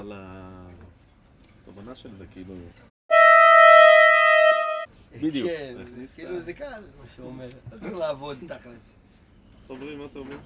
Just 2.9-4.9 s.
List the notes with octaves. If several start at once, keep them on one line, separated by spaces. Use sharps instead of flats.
D#5 E5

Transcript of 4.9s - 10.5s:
בדיוק. כן, כאילו זה קל, מה שהוא אומר. לא צריך לעבוד תכלס. אומרים, מה אתה אומר?